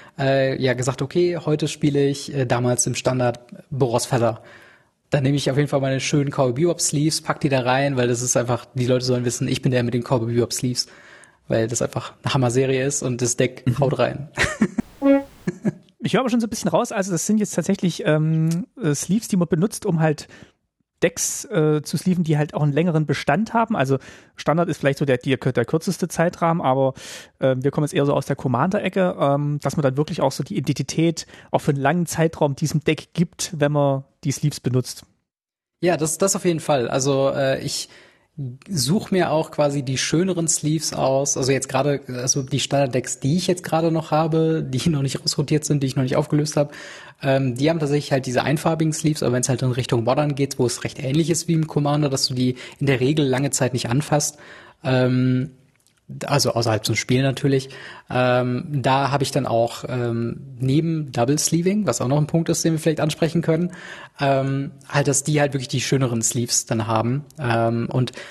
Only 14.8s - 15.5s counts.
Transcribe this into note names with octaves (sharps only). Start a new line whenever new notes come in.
C#4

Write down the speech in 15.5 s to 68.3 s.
Ich höre aber schon so ein bisschen raus, also das sind jetzt tatsächlich ähm, äh, Sleeves, die man benutzt, um halt Decks äh, zu sleeven, die halt auch einen längeren Bestand haben. Also Standard ist vielleicht so der, der, der kürzeste Zeitrahmen, aber äh, wir kommen jetzt eher so aus der Commander-Ecke, ähm, dass man dann wirklich auch so die Identität auch für einen langen Zeitraum diesem Deck gibt, wenn man die Sleeves benutzt. Ja, das, das auf jeden Fall. Also äh, ich suche mir auch quasi die schöneren Sleeves aus. Also jetzt gerade, also die Standard-Decks, die ich jetzt gerade noch habe, die noch nicht rausrotiert sind, die ich noch nicht aufgelöst habe, ähm, die haben tatsächlich halt diese einfarbigen Sleeves, aber wenn es halt in Richtung Modern geht, wo es recht ähnlich ist wie im Commander, dass du die in der Regel lange Zeit nicht anfasst, ähm, also außerhalb zum Spiel natürlich. Ähm, da habe ich dann auch ähm, neben Double Sleeving, was auch noch ein Punkt ist, den wir vielleicht ansprechen können, ähm, halt, dass die halt wirklich die schöneren Sleeves dann haben. Ähm, und